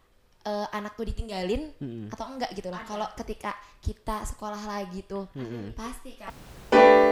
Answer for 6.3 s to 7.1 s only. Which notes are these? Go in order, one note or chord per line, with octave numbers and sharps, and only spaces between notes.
A3 D4 G4 B4